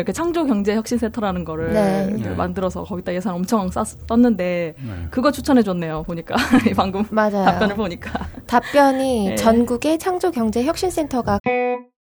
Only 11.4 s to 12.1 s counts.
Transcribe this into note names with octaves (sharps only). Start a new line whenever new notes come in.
B3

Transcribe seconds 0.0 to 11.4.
이렇게 창조경제혁신센터라는 거를 네. 네. 만들어서 거기다 예산 엄청 쌌, 썼는데 네. 그거 추천해줬네요. 보니까 방금 맞아요. 답변을 보니까 답변이 네. 전국에 창조경제혁신센터가